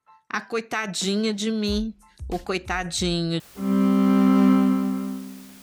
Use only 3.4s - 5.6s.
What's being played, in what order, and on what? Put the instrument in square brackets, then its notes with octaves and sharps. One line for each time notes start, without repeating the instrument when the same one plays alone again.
[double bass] G3 C4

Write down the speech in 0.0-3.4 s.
A coitadinha de mim o coitadinho